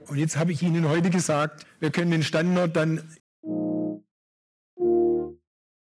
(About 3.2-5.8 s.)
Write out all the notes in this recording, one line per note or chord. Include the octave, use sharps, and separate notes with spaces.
A#2 F3 G#3 D#4
D#2 D#3 A#3 F4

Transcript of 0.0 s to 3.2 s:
Und jetzt habe ich Ihnen heute gesagt, wir können den Standort dann